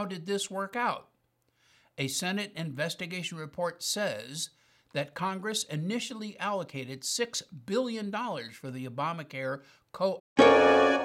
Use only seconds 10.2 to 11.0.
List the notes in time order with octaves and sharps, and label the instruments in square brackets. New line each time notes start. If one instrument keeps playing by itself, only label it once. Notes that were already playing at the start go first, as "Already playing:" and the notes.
[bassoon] F2 [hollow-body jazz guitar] C#4 A#4 C#5 [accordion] F#4 D5 G#5